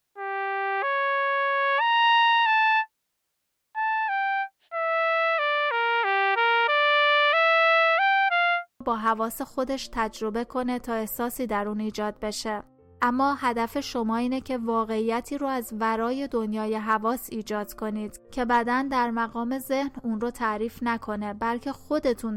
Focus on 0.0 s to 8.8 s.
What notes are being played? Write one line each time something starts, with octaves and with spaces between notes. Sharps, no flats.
G4
C#5
A#5
A5
A5
G5
E5
D5
A#4
G4
A#4
D5
E5
G5
F5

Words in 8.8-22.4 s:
با حواس خودش تجربه کنه تا احساسی در اون ایجاد بشه. اما هدف شما اینه که واقعیتی رو از ورای دنیای حواس ایجاد کنید که بدن در مقام ذهن اون رو تعریف نکنه بلکه خودتون